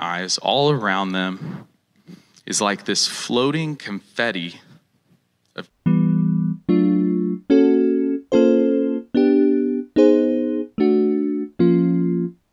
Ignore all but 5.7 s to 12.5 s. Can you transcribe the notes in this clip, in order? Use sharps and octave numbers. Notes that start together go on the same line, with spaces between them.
E3 G3 B3
F#3 A3 D4 F4
A#3 C#4 F#4 A4
A#3 C#4 F4 A4 C5
B3 D4 G4
B3 D#4 G#4 C5
A3 D4 F#4
F3 A#3 C#4 F4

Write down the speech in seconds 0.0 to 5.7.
eyes, all around them is like this floating confetti of